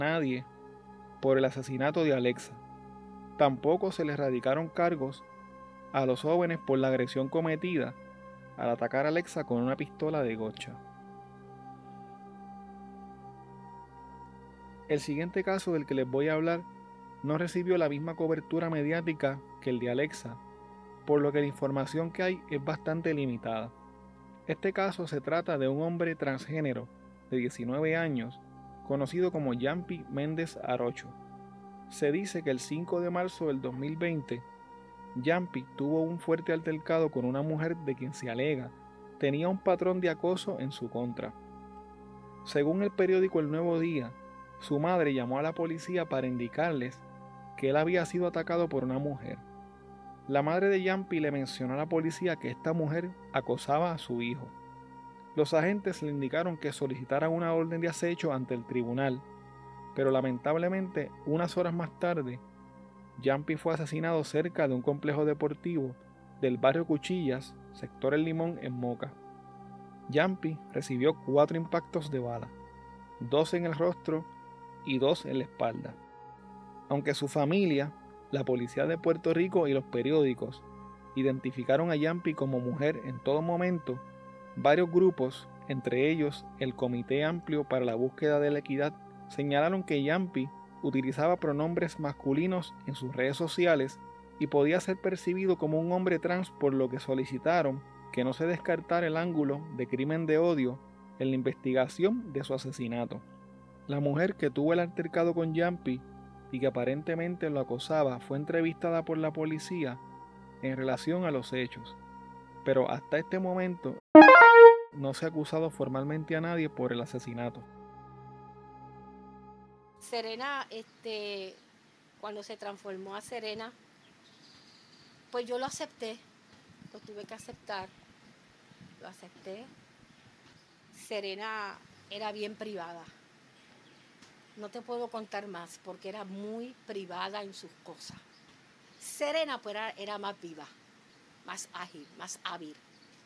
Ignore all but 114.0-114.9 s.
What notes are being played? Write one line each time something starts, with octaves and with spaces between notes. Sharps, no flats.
D#4
G#5
C5
F5
A#4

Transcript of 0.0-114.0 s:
nadie por el asesinato de Alexa. Tampoco se les radicaron cargos a los jóvenes por la agresión cometida al atacar a Alexa con una pistola de gocha. El siguiente caso del que les voy a hablar no recibió la misma cobertura mediática que el de Alexa, por lo que la información que hay es bastante limitada. Este caso se trata de un hombre transgénero de 19 años, conocido como Yampi Méndez Arocho. Se dice que el 5 de marzo del 2020 Yampi tuvo un fuerte altercado con una mujer de quien se alega tenía un patrón de acoso en su contra. Según el periódico El Nuevo Día, su madre llamó a la policía para indicarles que él había sido atacado por una mujer. La madre de Yampi le mencionó a la policía que esta mujer acosaba a su hijo. Los agentes le indicaron que solicitaran una orden de acecho ante el tribunal, pero lamentablemente unas horas más tarde Yampi fue asesinado cerca de un complejo deportivo del barrio Cuchillas, sector El Limón, en Moca. Yampi recibió cuatro impactos de bala, dos en el rostro y dos en la espalda. Aunque su familia, la policía de Puerto Rico y los periódicos identificaron a Yampi como mujer en todo momento, varios grupos, entre ellos el Comité Amplio para la Búsqueda de la Equidad, señalaron que Yampi utilizaba pronombres masculinos en sus redes sociales y podía ser percibido como un hombre trans por lo que solicitaron que no se descartara el ángulo de crimen de odio en la investigación de su asesinato. La mujer que tuvo el altercado con Yampi y que aparentemente lo acosaba fue entrevistada por la policía en relación a los hechos. pero hasta este momento